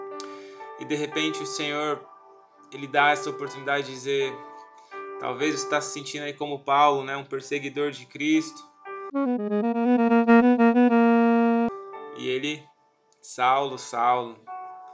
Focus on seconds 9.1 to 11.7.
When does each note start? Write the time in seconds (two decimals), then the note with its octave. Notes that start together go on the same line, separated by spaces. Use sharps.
9.13 C#4
9.25 B3
9.38 G#3
9.49 G#3
9.62 A#3
9.74 A#3
9.85 B3
9.98 A#3
10.10 A#3
10.27 A#3
10.42 B3
10.58 A#3
10.75 B3
10.90 A#3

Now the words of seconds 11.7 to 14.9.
e ele, Saulo, Saulo,